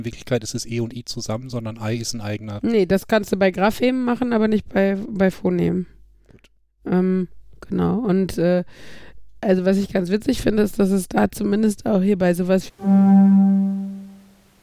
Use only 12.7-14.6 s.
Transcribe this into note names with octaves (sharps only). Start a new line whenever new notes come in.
G3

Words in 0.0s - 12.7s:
In Wirklichkeit ist es E und I zusammen, sondern Ei ist ein eigener. Nee, das kannst du bei Graphemen machen, aber nicht bei, bei Phonemen. Gut. Ähm, genau. Und äh, also was ich ganz witzig finde, ist, dass es da zumindest auch hier bei sowas